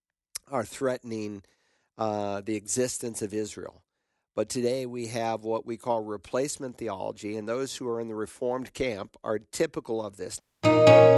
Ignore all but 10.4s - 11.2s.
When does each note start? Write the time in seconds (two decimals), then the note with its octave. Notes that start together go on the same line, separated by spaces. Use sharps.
10.63 A#2 D#4
10.87 A#2 C#4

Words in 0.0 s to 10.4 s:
are threatening uh, the existence of Israel. But today we have what we call replacement theology, and those who are in the Reformed camp are typical of this.